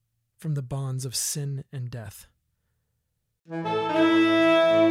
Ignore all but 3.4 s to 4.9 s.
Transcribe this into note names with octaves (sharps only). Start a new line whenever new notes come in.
E3
A2 A4
E3
D#4
A2 E4
A2
A2
E3
E3
A2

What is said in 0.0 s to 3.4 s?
from the bonds of sin and death.